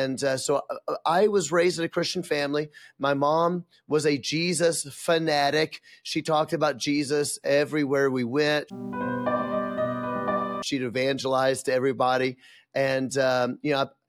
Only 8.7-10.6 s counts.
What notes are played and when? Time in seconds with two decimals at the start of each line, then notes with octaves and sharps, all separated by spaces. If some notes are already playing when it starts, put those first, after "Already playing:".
Already playing: B2 G3
8.93 B4
9.01 B2 C5
9.26 D5
9.39 G3
9.52 D#5
9.77 B2 D#5
10.03 B4
10.15 G3
10.28 D5